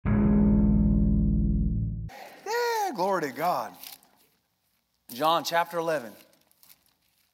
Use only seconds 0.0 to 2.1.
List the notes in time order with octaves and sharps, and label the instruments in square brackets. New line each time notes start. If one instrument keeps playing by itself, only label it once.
[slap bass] D1 A1 G#3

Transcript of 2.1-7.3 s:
Yeah, glory to God. John chapter 11.